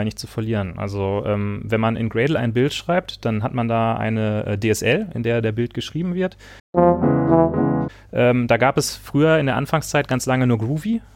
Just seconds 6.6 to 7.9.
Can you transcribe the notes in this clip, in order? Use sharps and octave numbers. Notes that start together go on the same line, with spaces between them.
E1 F3
E2 C#3 E3 G#3
E1 E3
E2 C#3 E3 G#3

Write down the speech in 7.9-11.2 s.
Ähm, da gab es früher in der Anfangszeit ganz lange nur Groovy.